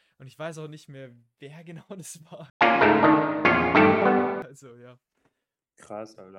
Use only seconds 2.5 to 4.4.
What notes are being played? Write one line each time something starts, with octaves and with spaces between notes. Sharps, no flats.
A#3 C#4 F4 D5 F5 G#5
C#2 G#2 A3 A#4
D#3 D4
A#1 E2 C#4 F4 C#5 F5
G2 D#3 A3 G4 A4
G3 B3